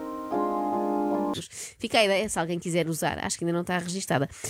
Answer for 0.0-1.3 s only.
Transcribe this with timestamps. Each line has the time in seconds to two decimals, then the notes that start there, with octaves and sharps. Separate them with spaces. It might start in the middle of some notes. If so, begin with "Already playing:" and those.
Already playing: C4 D#4 A#4
0.31 G#3 D4 F4 G#4
0.71 G#3 D4 F4 G#4
1.10 G3 A#3 D4 F4